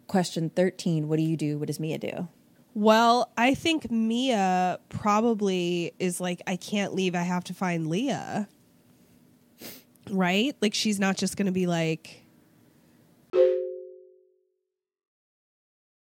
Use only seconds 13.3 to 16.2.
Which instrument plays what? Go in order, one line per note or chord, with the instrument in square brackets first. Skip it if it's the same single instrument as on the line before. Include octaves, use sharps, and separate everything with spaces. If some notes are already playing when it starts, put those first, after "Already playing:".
[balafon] F#4 G#4 C5